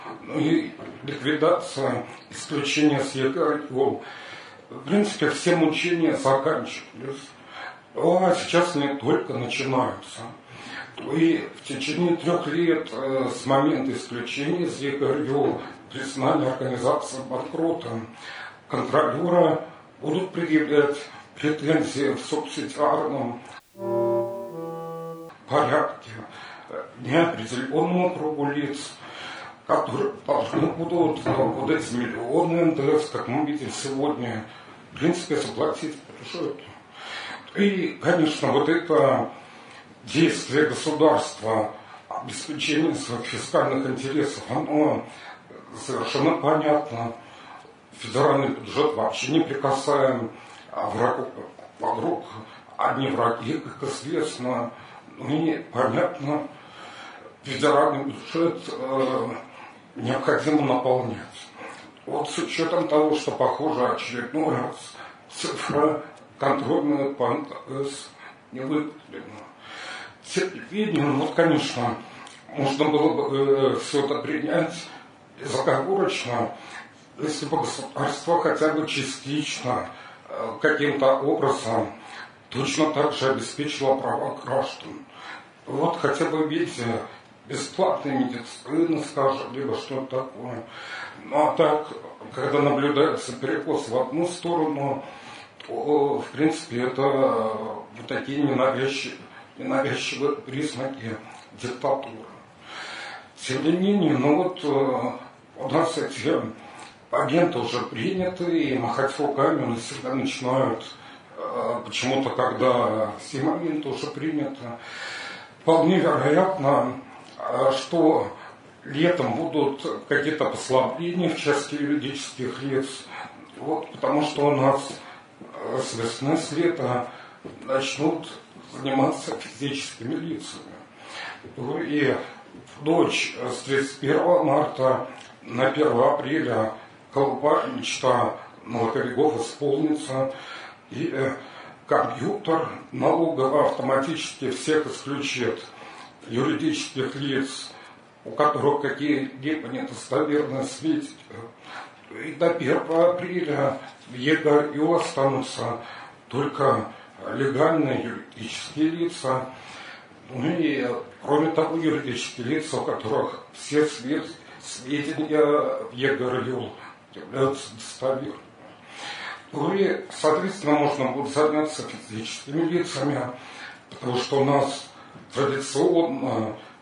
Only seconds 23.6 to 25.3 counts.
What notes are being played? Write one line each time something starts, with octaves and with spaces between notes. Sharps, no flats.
A#2 G3
E3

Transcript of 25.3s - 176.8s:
порядке неопределенному кругу лиц, которые должны будут вот эти миллионы НДС, как мы видим сегодня, в принципе, заплатить бюджет. И, конечно, вот это действие государства обеспечение своих фискальных интересов, оно совершенно понятно. Федеральный бюджет вообще не прикасаем, а врагу, вокруг одни враги, как известно. Ну и понятно, федеральный бюджет э, необходимо наполнять. Вот с учетом того, что, похоже, очередной раз цифра контрольная по НТС не выполнена. Видно, вот, конечно, можно было бы э, все это принять безоговорочно, если бы государство хотя бы частично э, каким-то образом точно так же обеспечило права граждан. Вот хотя бы, видите, бесплатная медицина, скажем, либо что-то такое. Ну а так, когда наблюдается перекос в одну сторону, то, в принципе, это вот такие ненавязчивые навязчивые признаки диктатуры. Тем не менее, ну вот э, у нас эти агенты уже приняты, и махать руками они всегда начинают э, почему-то, когда все моменты уже приняты. Вполне вероятно, э, что летом будут какие-то послабления в части юридических лиц, Вот, потому что у нас с весны, с лета начнут заниматься физическими лицами. И в ночь с 31 марта на 1 апреля голубая мечта налоговиков исполнится, и э, компьютер налогово автоматически всех исключит юридических лиц, у которых какие-либо недостоверные сведения. И до 1 апреля в ЕГРЮ останутся только легальные юридические лица, ну и, кроме того, юридические лица, у которых все сведения в ЕГРЮ являются достоверными. Ну и, соответственно, можно будет заняться физическими лицами, потому что у нас традиционно